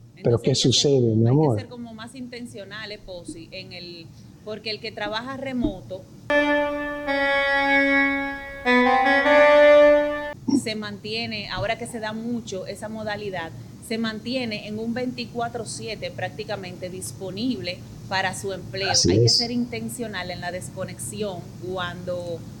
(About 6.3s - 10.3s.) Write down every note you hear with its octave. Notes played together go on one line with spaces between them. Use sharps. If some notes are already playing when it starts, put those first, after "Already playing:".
Already playing: D4
C#4
B3
C4
C#4
D4